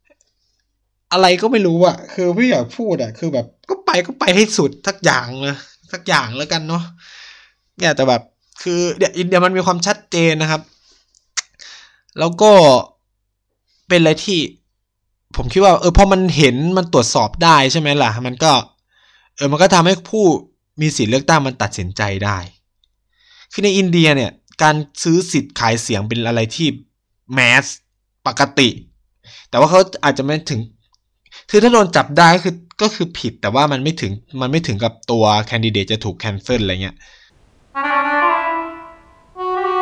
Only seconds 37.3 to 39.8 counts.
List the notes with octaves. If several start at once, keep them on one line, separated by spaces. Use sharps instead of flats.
C#4
D4
C#4
D4
F4
E4
F#4
G4
F#4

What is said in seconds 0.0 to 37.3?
อะไรก็ไม่รู้อะคือไม่อยากพูดอะคือแบบ ก็ไปก็ไปให้สุดสักอย่างเลยสักอย่างแล้วกันเนาะเนี่ยแต่แบบคือเดี๋ยวอินเดียมันมีความชัดเจนนะครับแล้วก็เป็นอะไรที่ผมคิดว่าเออพอมันเห็นมันตรวจสอบได้ใช่ไหมล่ะ มันก็เออมันก็ทำให้ผู้มีสิทธิเลือกตั้งมันตัดสินใจได้คือในอินเดียเนี่ยการซื้อสิทธิ์ขายเสียงเป็นอะไรที่แมสปกติแต่ว่าเขาอาจจะไม่ถึงคือถ้าโดนจับได้ก็คือก็คือผิดแต่ว่ามันไม่ถึงมันไม่ถึงกับตัวแคนดิเดตจะถูกแคนเซิลอะไรเงี้ย